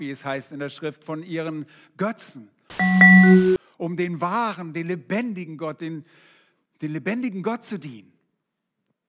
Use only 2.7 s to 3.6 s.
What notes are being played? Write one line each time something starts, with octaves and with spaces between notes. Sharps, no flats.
F#3
F#3
F#4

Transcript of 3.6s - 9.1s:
um den wahren, den lebendigen Gott, den, den lebendigen Gott zu dienen.